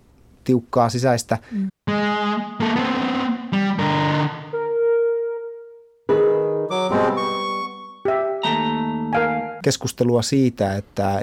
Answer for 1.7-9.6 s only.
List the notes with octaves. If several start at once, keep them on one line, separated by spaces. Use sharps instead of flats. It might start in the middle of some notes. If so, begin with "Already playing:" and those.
G#3
A#3 A4
B3 C4
G3
D3 A#4
A#4
D#3 G#4 B4
F#3 D6
B2 G3 G#3 B3 C4
C#6
G4 E5
D#2 A3 A#5
A#4 F5 G#5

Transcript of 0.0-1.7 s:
tiukkaa sisäistä mm.